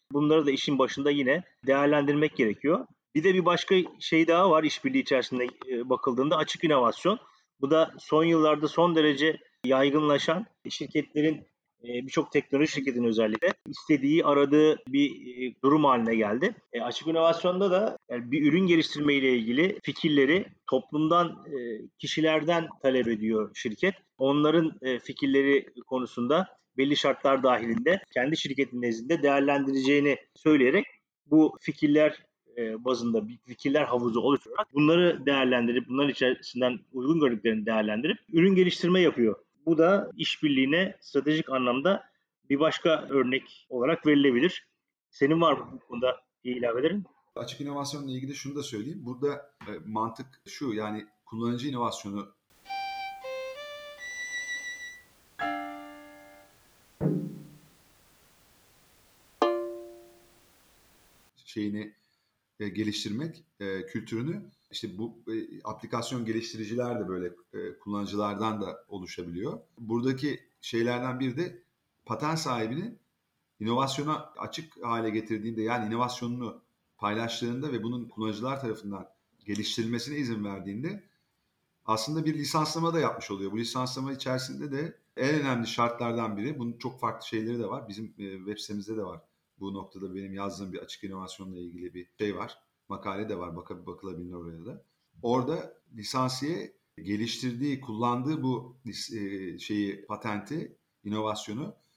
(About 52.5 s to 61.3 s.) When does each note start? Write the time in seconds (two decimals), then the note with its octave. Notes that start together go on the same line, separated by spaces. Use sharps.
52.67 G5
53.22 C5
53.58 D5
54.00 B6
55.39 D4 D5 F5 G5 E6 G#6
57.01 D3 D#3 F3 F#3 G#3 C4
59.42 F4 D5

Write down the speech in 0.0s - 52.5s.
Bunları da işin başında yine değerlendirmek gerekiyor. Bir de bir başka şey daha var işbirliği içerisinde e, bakıldığında açık inovasyon. Bu da son yıllarda son derece yaygınlaşan şirketlerin e, birçok teknoloji şirketin özellikle istediği, aradığı bir e, durum haline geldi. Açık inovasyonda da bir ürün geliştirme ile ilgili fikirleri toplumdan, kişilerden talep ediyor şirket. Onların fikirleri konusunda belli şartlar dahilinde kendi şirketin nezdinde değerlendireceğini söyleyerek bu fikirler e, bazında fikirler havuzu oluşturarak bunları değerlendirip bunların içerisinden uygun gördüklerini değerlendirip ürün geliştirme yapıyor. Bu da işbirliğine stratejik anlamda bir başka örnek olarak verilebilir. Senin var mı bu konuda ilavelerin? Açık inovasyonla ilgili şunu da söyleyeyim. Burada e, mantık şu yani kullanıcı inovasyonu